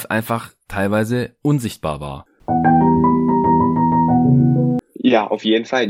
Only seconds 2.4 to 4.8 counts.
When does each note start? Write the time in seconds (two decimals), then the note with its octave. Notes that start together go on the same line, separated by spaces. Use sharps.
2.48 E2 F#5
2.64 E2 G5
2.80 G3 A#5
2.97 E2
3.04 B5
3.12 G3
3.28 G3 A#5
3.44 E2 A#5
3.60 E2 B5
3.76 E2 A#5
3.92 E2 A#5
4.08 B2 F#5
4.24 C#3
4.40 E3
4.56 B3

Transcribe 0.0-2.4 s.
ja. einfach teilweise unsichtbar war.